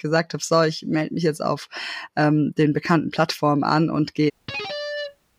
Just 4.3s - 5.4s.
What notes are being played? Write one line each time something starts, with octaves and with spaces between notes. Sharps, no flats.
C#5
G#5
G#4
G5
D5